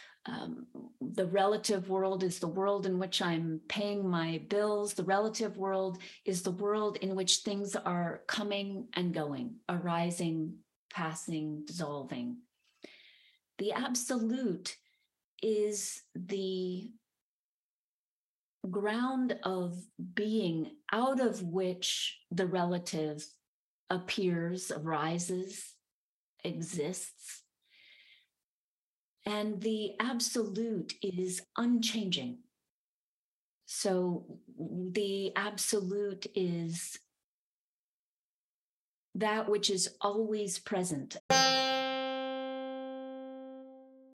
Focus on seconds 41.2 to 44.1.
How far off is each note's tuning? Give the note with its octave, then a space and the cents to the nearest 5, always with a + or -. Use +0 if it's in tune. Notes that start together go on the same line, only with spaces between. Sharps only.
C4 +15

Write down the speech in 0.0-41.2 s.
Um, the relative world is the world in which I'm paying my bills. The relative world is the world in which things are coming and going, arising, passing, dissolving. The absolute is the ground of being out of which the relative appears, arises, exists. And the absolute is unchanging. So the absolute is that which is always present.